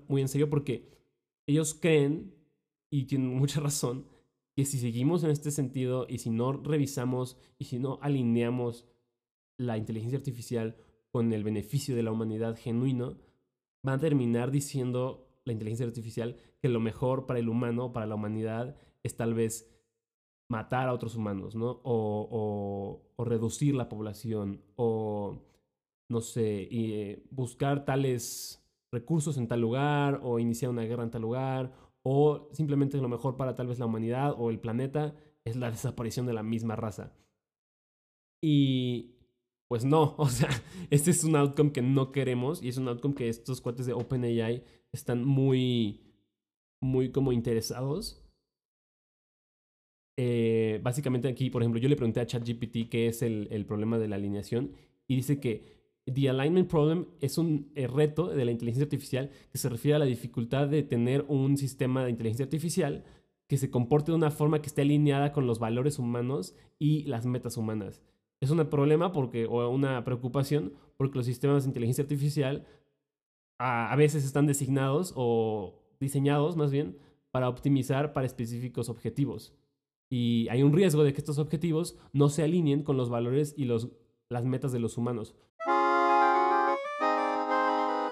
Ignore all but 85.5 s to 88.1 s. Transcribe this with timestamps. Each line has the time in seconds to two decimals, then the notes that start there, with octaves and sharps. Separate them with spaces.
85.60 E5
85.66 C#4 F4 G#4 F5
86.09 G#5
86.21 G5
86.33 F#4 F#5
86.50 G4 G5
86.67 C#5 C#6
86.84 D5 D6
87.00 C4 D#4 G#4 D#5 D#6
87.17 D5 D6
87.50 C5 C6
87.67 B5
87.77 C6
87.88 B4 B5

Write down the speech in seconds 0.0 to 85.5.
muy en serio porque ellos creen, y tienen mucha razón, que si seguimos en este sentido y si no revisamos y si no alineamos la inteligencia artificial con el beneficio de la humanidad genuino, va a terminar diciendo la inteligencia artificial que lo mejor para el humano, para la humanidad, es tal vez matar a otros humanos, ¿no? O, o, reducir la población, o, no sé, y, eh, buscar tales recursos en tal lugar, o iniciar una guerra en tal lugar, o simplemente lo mejor para tal vez la humanidad o el planeta es la desaparición de la misma raza. Y pues no, o sea, este es un outcome que no queremos y es un outcome que estos cuates de OpenAI están muy, muy como interesados. Eh, básicamente aquí, por ejemplo, yo le pregunté a ChatGPT qué es el, problema de la alineación y dice que The Alignment Problem es un eh, reto de la inteligencia artificial que se refiere a la dificultad de tener un sistema de inteligencia artificial que se comporte de una forma que esté alineada con los valores humanos y las metas humanas. Es un problema porque, o una preocupación porque los sistemas de inteligencia artificial a veces están designados o diseñados más bien para optimizar para específicos objetivos. Y hay un riesgo de que estos objetivos no se alineen con los valores y los, las metas de los humanos.